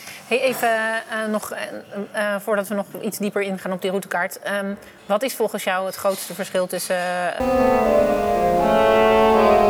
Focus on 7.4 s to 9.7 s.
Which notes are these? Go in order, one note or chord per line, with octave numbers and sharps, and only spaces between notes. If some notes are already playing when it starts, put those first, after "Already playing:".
Already playing: B3 C4
A3
G#3 D4
A#3
F3
A3 C#4
F#3
F#3
G#3 A#3